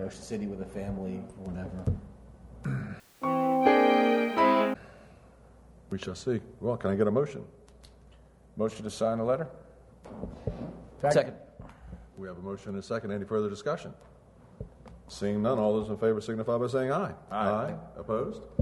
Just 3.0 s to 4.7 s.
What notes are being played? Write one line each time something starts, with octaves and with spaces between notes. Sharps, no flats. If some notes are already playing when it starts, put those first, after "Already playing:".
E3 C4 C#6
A#3 D4 G#4 D#5 G5
G#3 C4 E4 E5 B5